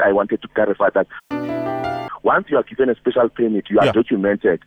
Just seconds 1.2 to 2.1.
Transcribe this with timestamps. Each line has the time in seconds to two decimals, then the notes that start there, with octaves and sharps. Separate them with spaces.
1.31 B2 D4
1.49 E4
1.54 B2
1.66 G4
1.78 B1
1.84 F5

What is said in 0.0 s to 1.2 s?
I wanted to clarify that